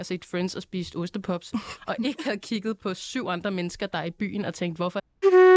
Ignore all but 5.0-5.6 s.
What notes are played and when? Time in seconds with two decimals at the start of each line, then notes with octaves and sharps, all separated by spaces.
5.23 G4
5.31 F#4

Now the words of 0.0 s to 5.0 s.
og set Friends og spist ostepops, og ikke har kigget på syv andre mennesker, der er i byen, og tænkt, hvorfor